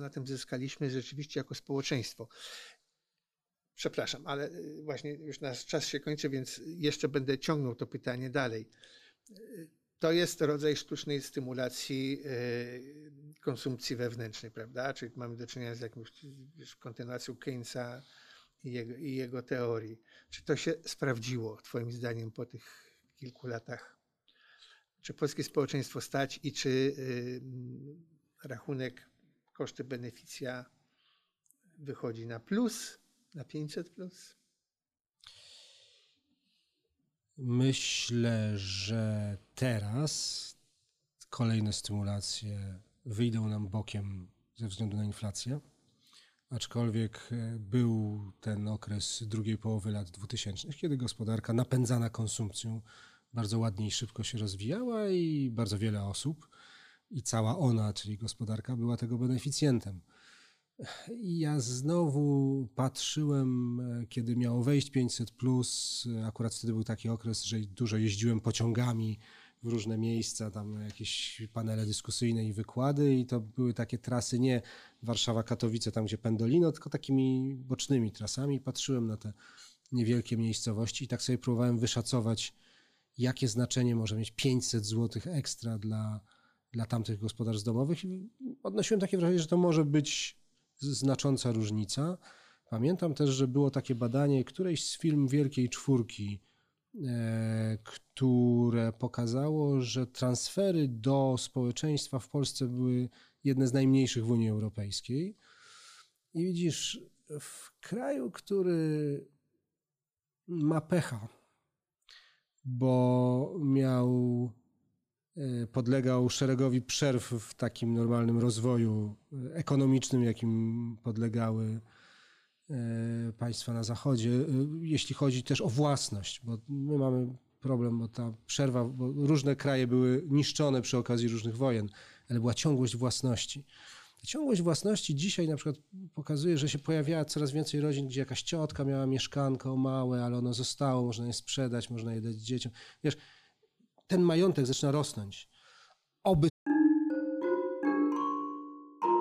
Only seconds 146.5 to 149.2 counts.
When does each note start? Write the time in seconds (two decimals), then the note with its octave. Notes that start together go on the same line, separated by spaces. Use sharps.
146.66 D4 D#4
147.10 C5
147.41 F4 F#4 C5
147.83 D4 G4 A#4
148.12 C6 C#6
149.02 F4 A#4 A#5 C6